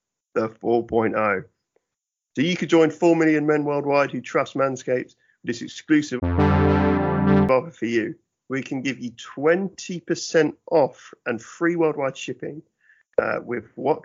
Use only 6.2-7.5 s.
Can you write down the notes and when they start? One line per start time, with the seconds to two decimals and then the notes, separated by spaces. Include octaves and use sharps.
6.22 F2
6.38 D3 G3
6.52 F2
6.68 D3 G3
6.82 F2
6.97 D3 G3
7.12 F2
7.27 D3 G3